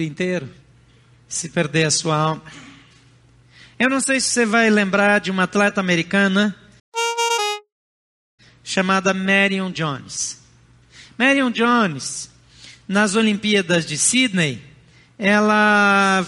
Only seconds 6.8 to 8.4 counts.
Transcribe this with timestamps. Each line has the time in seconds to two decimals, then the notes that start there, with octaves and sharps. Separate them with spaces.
6.96 A#4
7.17 A#4
7.30 A#4
7.38 G#4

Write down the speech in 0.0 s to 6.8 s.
inteiro se perder a sua alma. Eu não sei se você vai lembrar de uma atleta americana